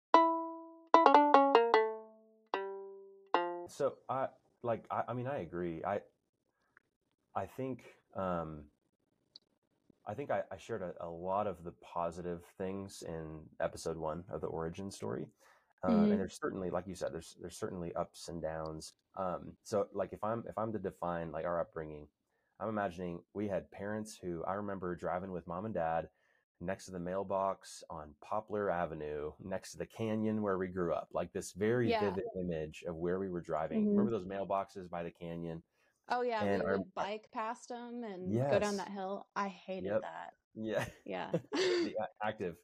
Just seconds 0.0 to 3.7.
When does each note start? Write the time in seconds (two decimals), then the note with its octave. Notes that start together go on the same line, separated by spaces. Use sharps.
0.14 E4
0.94 E4
1.06 C#4
1.14 D4
1.34 C#4
1.55 A#3
1.74 A3
2.54 G3
3.34 F3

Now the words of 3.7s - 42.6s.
So I like. I, I mean, I agree. I I think um, I think I, I shared a, a lot of the positive things in episode one of the origin story. Um, Mhm. and there's certainly, like you said, there's there's certainly ups and downs. Um, so like if I'm if I'm to define like our upbringing, I'm imagining we had parents who I remember driving with mom and dad next to the mailbox on Poplar Avenue, next to the canyon where we grew up. Like this very Yeah. vivid image of where we were driving. Mhm. Remember those mailboxes by the canyon? Oh yeah, And we our- would bike past them and go down that hill. I hated Yep. that. Yeah. Yeah. yeah, active.